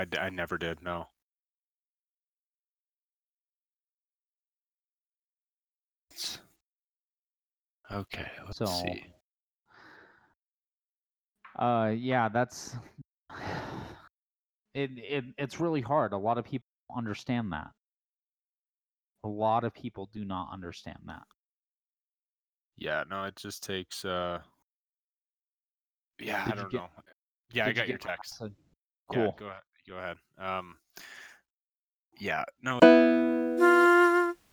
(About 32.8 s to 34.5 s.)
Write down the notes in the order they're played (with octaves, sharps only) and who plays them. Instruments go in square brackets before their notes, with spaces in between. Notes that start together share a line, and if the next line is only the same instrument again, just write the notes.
[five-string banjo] B3 E4
[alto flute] F4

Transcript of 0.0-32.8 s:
I, I never did. No. Okay, let's So- see. uh yeah that's it, it it's really hard a lot of people understand that a lot of people do not understand that Yeah, no, it just takes. uh Yeah, Did I don't get- know. Yeah, I Did you got your text. message? Yeah, cool go ahead. Go ahead. Um, yeah, no,